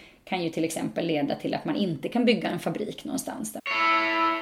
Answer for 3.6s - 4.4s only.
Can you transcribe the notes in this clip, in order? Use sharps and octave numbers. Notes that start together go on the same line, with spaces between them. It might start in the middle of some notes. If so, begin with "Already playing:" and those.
E4 C#5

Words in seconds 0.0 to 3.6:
kan ju till exempel leda till att man inte kan bygga en fabrik någonstans där